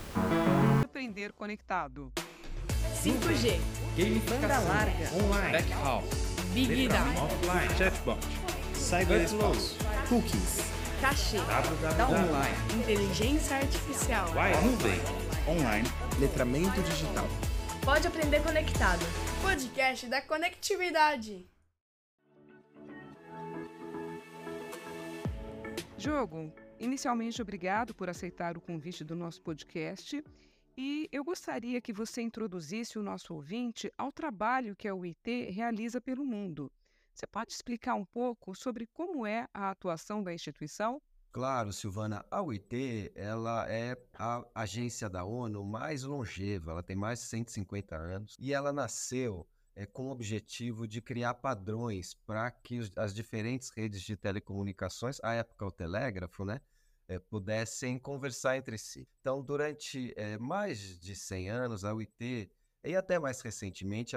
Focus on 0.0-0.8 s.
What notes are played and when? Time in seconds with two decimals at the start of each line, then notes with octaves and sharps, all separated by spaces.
0.15 F#2 A2
0.31 E3 E4
0.46 F#2 C#3
0.61 A3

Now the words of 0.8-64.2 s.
Aprender Conectado. 5G, banda larga, online, backhaul, Big Data, offline, chatbot, cyberespaço, cookies, cachê, online, inteligência artificial, nuvem, online, letramento digital. Pode Aprender Conectado, podcast da conectividade. Jogo, inicialmente obrigado por aceitar o convite do nosso podcast e eu gostaria que você introduzisse o nosso ouvinte ao trabalho que a UIT realiza pelo mundo. Você pode explicar um pouco sobre como é a atuação da instituição? Claro, Silvana. A UIT ela é a agência da ONU mais longeva. Ela tem mais de 150 anos e ela nasceu é, com o objetivo de criar padrões para que as diferentes redes de telecomunicações, à época o telégrafo, né, é, pudessem conversar entre si. Então, durante é, mais de 100 anos, a UIT, e até mais recentemente,